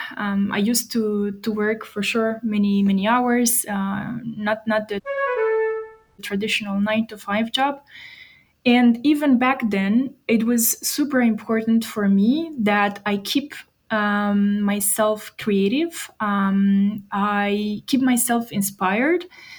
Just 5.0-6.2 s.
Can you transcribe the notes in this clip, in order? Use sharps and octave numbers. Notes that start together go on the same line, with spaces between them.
C#5
C#5
B4
A4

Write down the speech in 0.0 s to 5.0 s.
Um, I used to to work for sure many many hours, uh, not not the